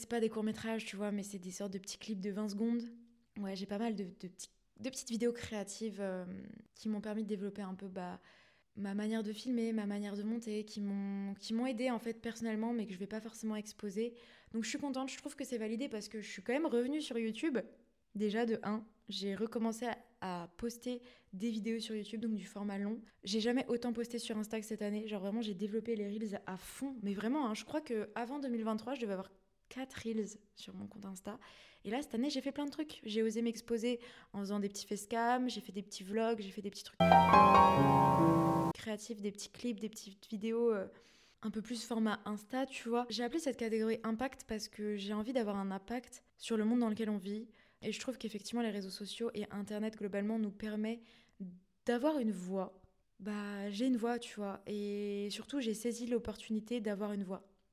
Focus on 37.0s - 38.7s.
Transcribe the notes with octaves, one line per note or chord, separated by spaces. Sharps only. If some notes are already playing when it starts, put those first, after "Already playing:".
Already playing: F2 E5 G5
G5 A#5
C#6
G3 G#5 C6
A#5 C#6
C#3
E3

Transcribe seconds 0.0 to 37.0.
C'est pas des courts métrages, tu vois, mais c'est des sortes de petits clips de 20 secondes. Ouais, j'ai pas mal de, petites vidéos créatives euh, qui m'ont permis de développer un peu bah, ma manière de filmer, ma manière de monter, qui m'ont qui m'ont aidé en fait personnellement, mais que je vais pas forcément exposer. Donc je suis contente. Je trouve que c'est validé parce que je suis quand même revenue sur YouTube. Déjà de 1, j'ai recommencé à, poster des vidéos sur YouTube, donc du format long. J'ai jamais autant posté sur Insta que cette année. Genre vraiment, j'ai développé les Reels à fond. Mais vraiment, hein, je crois que avant 2023, je devais avoir 4 Reels sur mon compte Insta. Et là, cette année, j'ai fait plein de trucs. J'ai osé m'exposer en faisant des petits facecam, j'ai fait des petits vlogs, j'ai fait des petits trucs